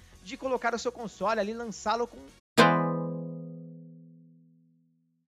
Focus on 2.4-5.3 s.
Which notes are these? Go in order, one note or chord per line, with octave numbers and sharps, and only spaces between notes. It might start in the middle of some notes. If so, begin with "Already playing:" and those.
E3 G#3 B3 B4 C5 D5